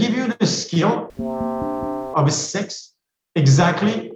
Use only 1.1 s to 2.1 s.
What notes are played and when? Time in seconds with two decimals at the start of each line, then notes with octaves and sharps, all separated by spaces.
1.19 C3 A#3
1.40 A#3
1.62 D4
1.83 D4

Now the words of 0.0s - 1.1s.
give you the skill